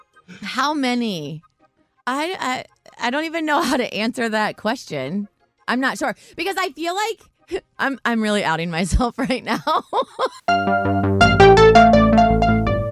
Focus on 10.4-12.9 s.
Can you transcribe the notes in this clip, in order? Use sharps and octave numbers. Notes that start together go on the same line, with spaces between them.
G2 F5 F6
G3
G2
G2
A1 F5 F6
A1 G4 G5
A1 A4 A5
A3 F5
A1 D5
A3 F5
A1
F5
A2
G1 D5